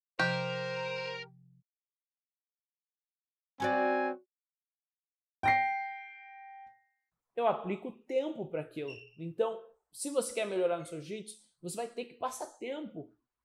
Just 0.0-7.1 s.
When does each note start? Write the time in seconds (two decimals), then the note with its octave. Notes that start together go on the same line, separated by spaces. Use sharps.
0.19 C3 F3 G4 A#4 C5 G6
3.60 C4 C#4 F#4 D5 G#5
5.43 G5 A#6 C7